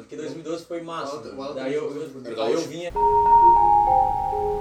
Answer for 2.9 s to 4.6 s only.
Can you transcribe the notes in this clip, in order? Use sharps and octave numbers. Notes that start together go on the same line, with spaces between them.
G#4 A#5
A#5
F4
G#5
C5 G5
G#4